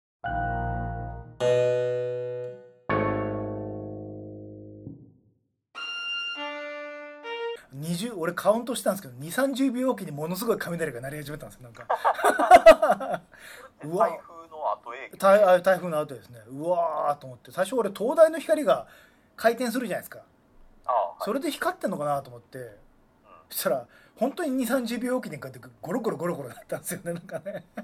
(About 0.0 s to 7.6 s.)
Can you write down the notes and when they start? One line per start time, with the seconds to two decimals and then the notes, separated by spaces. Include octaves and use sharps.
0.24 A#1 D#3 F5 G5 F#6
1.41 B2
2.89 G#1 A3 C#5
5.75 F6
6.37 D4
7.24 A#4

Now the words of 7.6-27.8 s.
20俺カウントしたんですけど2 3 0秒おきにものすごい雷が鳴り始めたんですよなんか。う わ台風の後影響。台あ台風の後ですね。うわーと思って。最初俺灯台の光が回転するじゃないですか。ああ、はい。それで光ってんのかなと思って。そしたら本当に2 3 0秒おきにこうやってゴロゴロゴロゴロだったんですよねなんかね。